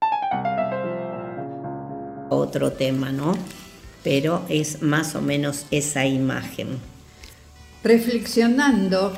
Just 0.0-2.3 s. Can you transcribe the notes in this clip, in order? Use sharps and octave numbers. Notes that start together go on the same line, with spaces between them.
A5
G#5
G5
C2 F#5
F5
C2 E5
C5
F3
A#2
C#3
C#2
C#3
C#3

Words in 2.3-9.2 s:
otro tema, ¿no? Pero es más o menos esa imagen. Reflexionando